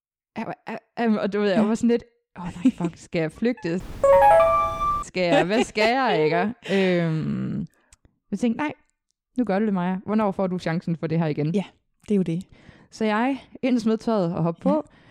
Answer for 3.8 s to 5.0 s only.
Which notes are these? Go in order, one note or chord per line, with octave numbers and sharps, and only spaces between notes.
C#5
A#5
G#5
E5
D6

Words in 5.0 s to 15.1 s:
Skal jeg, hvad skal jeg, ikke? Øhm, jeg tænkte, nej, nu gør du det, Maja. Hvornår får du chancen for det her igen? Ja. Det er jo det. Så jeg ind smed tøjet og hoppe på,